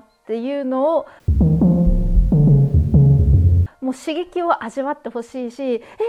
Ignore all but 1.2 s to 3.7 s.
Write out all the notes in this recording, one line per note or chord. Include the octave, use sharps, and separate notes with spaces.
C#2
D#3
F3
D1
F1
D3
C#3
D2
C#3
C#2
F2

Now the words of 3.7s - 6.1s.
もう刺激を味わってほしいしえ